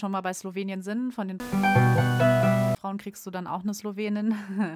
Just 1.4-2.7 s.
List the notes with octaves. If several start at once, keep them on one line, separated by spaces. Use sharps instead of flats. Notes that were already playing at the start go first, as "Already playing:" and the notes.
Already playing: B3
G3
G5
B2
B2 F#5
B3 E5
G3 E5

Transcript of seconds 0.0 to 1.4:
schon mal bei Slowenien sind, von den